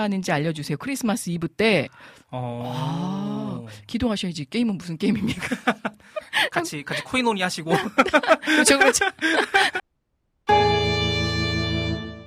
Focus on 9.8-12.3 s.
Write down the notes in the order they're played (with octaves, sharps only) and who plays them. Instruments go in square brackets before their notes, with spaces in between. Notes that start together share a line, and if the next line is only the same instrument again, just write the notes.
[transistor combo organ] E2 A2 [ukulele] G#4 [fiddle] D5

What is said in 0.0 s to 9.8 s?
하는지 알려주세요. 크리스마스 이브 때 어, 기도하셔야지. 게임은 무슨 게임입니까? 같이 같이 코인온이 하시고 그렇죠, 그렇죠.